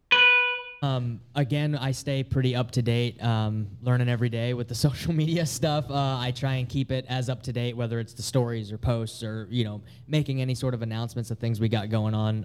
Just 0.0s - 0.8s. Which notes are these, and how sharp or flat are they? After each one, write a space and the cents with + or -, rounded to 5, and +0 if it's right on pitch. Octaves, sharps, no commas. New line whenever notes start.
B4 -5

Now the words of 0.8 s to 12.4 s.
Um, again, I stay pretty up to date, um, learning every day with the social media stuff. Uh, I try and keep it as up to date, whether it's the stories or posts or you know making any sort of announcements of things we got going on.